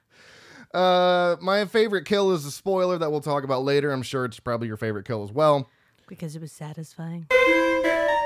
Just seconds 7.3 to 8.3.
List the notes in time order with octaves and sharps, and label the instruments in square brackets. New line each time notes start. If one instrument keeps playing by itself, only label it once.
[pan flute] B4 [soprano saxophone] C5
[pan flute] E4
[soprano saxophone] E4 [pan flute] D5
[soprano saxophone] A#5